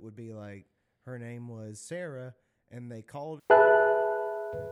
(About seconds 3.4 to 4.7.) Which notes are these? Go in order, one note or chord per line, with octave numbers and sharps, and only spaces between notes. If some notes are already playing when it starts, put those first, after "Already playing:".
G#4 B4 E5 A5 F#6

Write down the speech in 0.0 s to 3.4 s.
would be like her name was Sarah. And they called